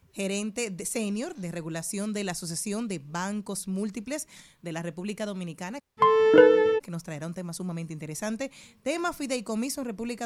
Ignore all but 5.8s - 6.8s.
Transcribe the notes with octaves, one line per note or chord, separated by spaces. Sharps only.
A4 C6
D#4 A#4 B4